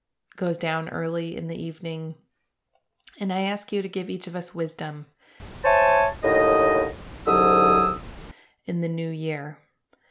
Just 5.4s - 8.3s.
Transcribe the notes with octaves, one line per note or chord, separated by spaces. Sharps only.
C5 C#5 E5 G#5 A5
D#2 A2 D3 D#5
C2 G#2 D3 F#3 D#6 E6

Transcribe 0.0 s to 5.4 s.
goes down early in the evening. And I ask you to give each of us wisdom